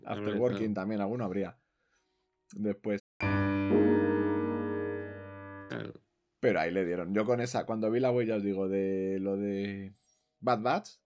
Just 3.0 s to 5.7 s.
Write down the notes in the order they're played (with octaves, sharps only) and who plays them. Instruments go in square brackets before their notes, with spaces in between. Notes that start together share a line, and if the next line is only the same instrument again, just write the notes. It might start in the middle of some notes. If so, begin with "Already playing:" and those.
[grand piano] G2 D7
[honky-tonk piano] G#3 A#3 D#4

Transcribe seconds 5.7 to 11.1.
Claro. Pero ahí le dieron. Yo con esa, cuando vi la huella, os digo, de lo de Bad Batch,